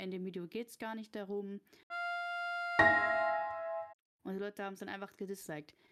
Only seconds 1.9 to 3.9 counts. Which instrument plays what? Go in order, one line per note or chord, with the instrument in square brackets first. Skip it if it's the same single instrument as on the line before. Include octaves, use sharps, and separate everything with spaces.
[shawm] F5
[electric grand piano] E5 G#5 C6 [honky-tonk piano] A#6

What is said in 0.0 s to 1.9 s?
in dem Video geht es gar nicht darum.